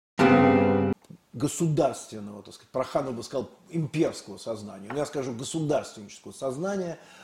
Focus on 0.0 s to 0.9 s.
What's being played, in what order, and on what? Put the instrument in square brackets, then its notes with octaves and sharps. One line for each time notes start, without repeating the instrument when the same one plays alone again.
[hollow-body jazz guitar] G2 C#3 B3 C4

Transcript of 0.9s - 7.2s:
государственного, так сказать, Проханов бы сказал, имперского сознания, но я скажу государственнического сознания,